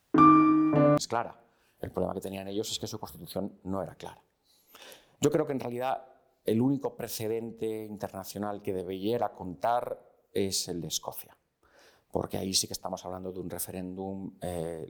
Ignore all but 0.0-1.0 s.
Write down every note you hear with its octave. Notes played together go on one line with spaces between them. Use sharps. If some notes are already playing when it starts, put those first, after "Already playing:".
D#3 D6
D3 D4